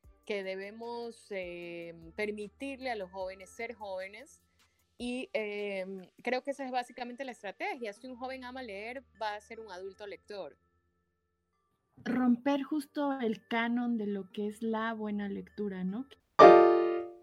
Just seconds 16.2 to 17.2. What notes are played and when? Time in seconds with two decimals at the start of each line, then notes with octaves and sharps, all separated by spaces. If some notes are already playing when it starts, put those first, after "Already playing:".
16.39 F4 G4 A4 D5 D#5 D6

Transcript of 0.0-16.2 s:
debemos eh, permitirle a los jóvenes ser jóvenes y em, creo que esa es básicamente la estrategia. Si un joven ama leer, va a ser un adulto lector. Romper justo el canon de lo que es la buena lectura, ¿no?